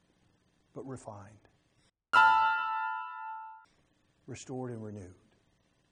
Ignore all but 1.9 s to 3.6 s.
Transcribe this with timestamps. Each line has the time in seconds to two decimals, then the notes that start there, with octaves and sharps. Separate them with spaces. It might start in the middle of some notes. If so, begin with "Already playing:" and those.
2.13 A5 B5 E6 F6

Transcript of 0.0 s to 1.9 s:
but refined,